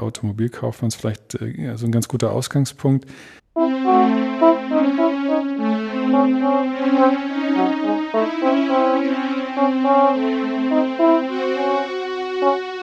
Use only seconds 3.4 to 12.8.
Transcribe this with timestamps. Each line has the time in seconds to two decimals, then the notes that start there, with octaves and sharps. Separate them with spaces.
3.56 C4 E4
3.85 A3 F#4
4.14 C4
4.42 E4
4.71 C#4 D#4
4.99 E4
5.28 D#4
5.56 A3 C#4
5.85 C4
6.13 C#4
6.42 C#4
6.70 C#4
6.99 C4 C#4
7.28 D#4
7.56 F#3
7.85 G#3
8.13 A3 E4
8.42 C4 C#4
8.70 C4
8.99 C4
9.57 C#4
9.85 C#4
10.13 A3
10.42 C4
10.70 C4 D#4
10.99 E4
11.28 F#4
11.56 C#4
12.42 C#4 F#4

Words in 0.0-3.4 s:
Automobilkaufmanns vielleicht äh, also ein ganz guter Ausgangspunkt.